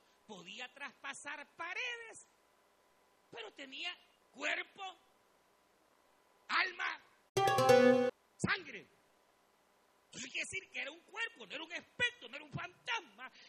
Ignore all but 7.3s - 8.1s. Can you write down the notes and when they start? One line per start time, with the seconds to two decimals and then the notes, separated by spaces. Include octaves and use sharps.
7.37 G4
7.48 C#5
7.58 C4
7.69 B3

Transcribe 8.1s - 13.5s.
sangre. Entonces quiere decir que era un cuerpo, no era un espectro, no era un fantasma,